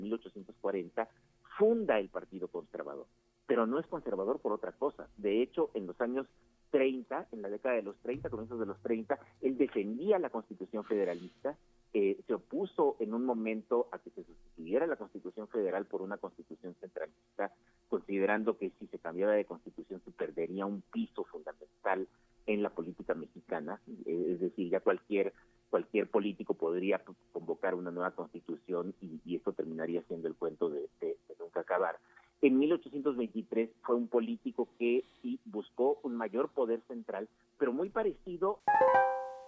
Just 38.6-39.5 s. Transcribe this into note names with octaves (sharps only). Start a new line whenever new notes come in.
G#5
A5
C5
B5
G5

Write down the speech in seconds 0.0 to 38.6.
1840, funda el Partido Conservador, pero no es conservador por otra cosa. De hecho, en los años 30, en la década de los 30, comienzos de los 30, él defendía la Constitución Federalista, eh, se opuso en un momento a que se sustituyera la Constitución Federal por una Constitución centralista, considerando que si se cambiaba de Constitución se perdería un piso fundamental en la política mexicana, eh, es decir, ya cualquier cualquier político podría convocar una nueva constitución y, esto terminaría siendo el cuento de, nunca acabar. En 1823 fue un político que sí buscó un mayor poder central, pero muy parecido